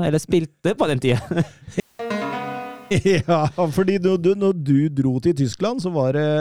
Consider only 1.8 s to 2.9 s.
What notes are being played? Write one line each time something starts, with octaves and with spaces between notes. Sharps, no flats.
A#3
G#3
C#3
B3